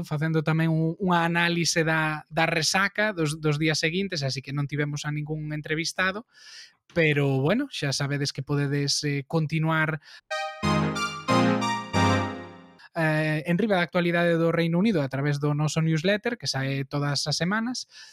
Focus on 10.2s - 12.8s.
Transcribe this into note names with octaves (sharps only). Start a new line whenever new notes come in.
D#5 G5
F2 D#3 G#3 C6 D#6
D6 F6
A#2 F3 G#3 C4 C6 D#6
A#5 D6
G2 F3 G#3 C4 A#5 D6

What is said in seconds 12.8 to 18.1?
eh, en riba da actualidade do Reino Unido a través do noso newsletter que sae todas as semanas